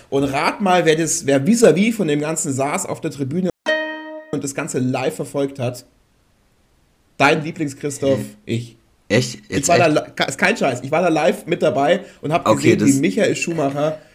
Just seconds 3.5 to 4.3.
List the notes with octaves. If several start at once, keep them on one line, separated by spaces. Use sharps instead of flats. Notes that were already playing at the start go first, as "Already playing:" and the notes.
D#4 D#5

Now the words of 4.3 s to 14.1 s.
und das Ganze live verfolgt hat. Dein Lieblings-Christoph, ich. Echt? Jetzt ich war echt? da, ist kein Scheiß, ich war da live mit dabei und habe okay, gesehen, wie Michael Schumacher